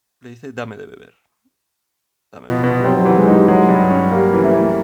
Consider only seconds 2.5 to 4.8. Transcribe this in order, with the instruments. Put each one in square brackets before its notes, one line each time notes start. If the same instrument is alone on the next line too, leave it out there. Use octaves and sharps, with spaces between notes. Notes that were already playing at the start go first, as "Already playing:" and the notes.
Already playing: [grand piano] B2 B3 [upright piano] F3
[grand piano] B2
[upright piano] G3
[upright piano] F#3 [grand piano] C4
[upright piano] F#3
G3
[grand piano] E3
[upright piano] G#3
[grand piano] D#4
[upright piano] G3
[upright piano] F#3 [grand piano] G#3
[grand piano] G2
C#4
[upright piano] G3 [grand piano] A#3
[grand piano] E3
[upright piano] A3
[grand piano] E3